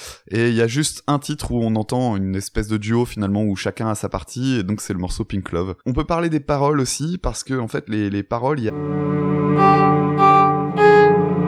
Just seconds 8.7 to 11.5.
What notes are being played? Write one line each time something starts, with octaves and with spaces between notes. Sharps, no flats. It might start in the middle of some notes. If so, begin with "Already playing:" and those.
Already playing: F#2 D3 F#3
G4
G4
F#2 D3 F3 G#4